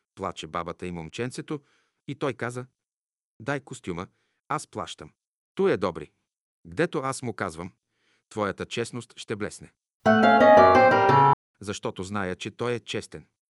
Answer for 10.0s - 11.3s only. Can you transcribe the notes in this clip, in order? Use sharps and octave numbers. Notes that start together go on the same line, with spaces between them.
A3 F#5
C#4 F5
C#4 D#5
F#2 D5
C4 C5
G3 A#4
C#3 A4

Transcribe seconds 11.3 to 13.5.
Защото зная, че той е честен.